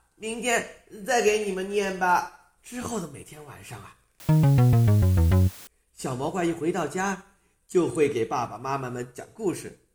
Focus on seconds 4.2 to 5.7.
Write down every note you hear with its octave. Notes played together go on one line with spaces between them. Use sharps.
D#3
C#3
B2
A#2
G#2
F#2
E2
F#2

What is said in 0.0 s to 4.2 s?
明天再给你们念吧。”之后的每天晚上啊，